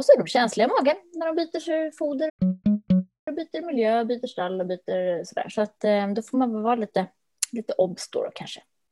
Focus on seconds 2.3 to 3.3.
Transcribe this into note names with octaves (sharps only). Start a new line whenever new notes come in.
F#3
G#3
F#3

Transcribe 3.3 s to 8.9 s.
och byter miljö, byter stall och byter sådär. Så att, då får man vara lite, lite obs då, kanske.